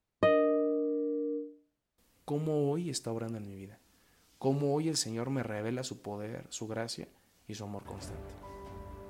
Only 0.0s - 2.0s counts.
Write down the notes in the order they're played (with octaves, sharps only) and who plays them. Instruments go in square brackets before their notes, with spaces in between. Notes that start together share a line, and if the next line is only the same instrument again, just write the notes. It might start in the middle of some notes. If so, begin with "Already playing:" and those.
[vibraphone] D4 A#4 [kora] D#5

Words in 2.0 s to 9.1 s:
cómo hoy está obrando en mi vida, cómo hoy el Señor me revela su poder, su gracia y su amor constante.